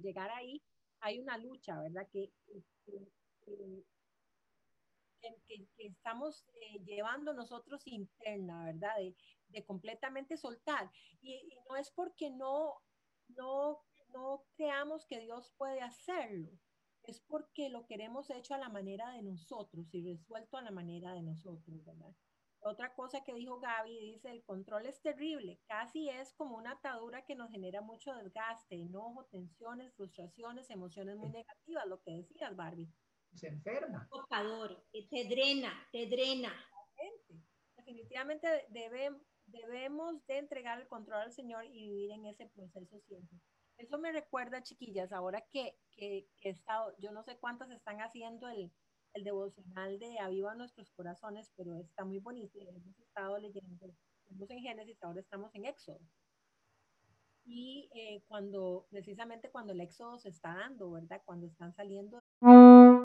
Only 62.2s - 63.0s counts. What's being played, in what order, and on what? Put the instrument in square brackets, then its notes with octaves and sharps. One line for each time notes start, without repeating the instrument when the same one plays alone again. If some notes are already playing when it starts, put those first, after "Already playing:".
[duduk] B3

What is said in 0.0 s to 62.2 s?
llegar ahí hay una lucha, ¿verdad? Que, que, estamos eh, llevando nosotros interna, ¿verdad? De, de completamente soltar. Y, y, no es porque no, no, no creamos que Dios puede hacerlo, es porque lo queremos hecho a la manera de nosotros y resuelto a la manera de nosotros, ¿verdad? Otra cosa que dijo Gaby, dice, el control es terrible, casi es como una atadura que nos genera mucho desgaste, enojo, tensiones, frustraciones, emociones muy negativas, lo que decías, Barbie. Se enferma. Tocador, te drena, te drena. Definitivamente debemos de entregar el control al Señor y vivir en ese proceso siempre. Eso me recuerda, chiquillas, ahora que, que, he estado, yo no sé cuántas están haciendo el, el devocional de Aviva Nuestros Corazones, pero está muy bonito. Hemos estado leyendo, estamos en Génesis, ahora estamos en Éxodo. Y eh, cuando, precisamente cuando el Éxodo se está dando, ¿verdad? Cuando están saliendo